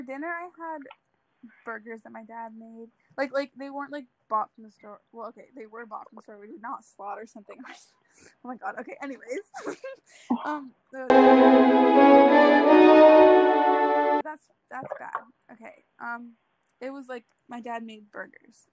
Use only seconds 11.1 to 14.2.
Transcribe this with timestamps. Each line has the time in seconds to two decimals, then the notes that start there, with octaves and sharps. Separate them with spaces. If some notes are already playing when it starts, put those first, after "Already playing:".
Already playing: B3 C4 E4 G#4 C5
11.95 C#4 C#5
12.31 D4 D5
12.66 D4 D#4 F#4 A4 D#5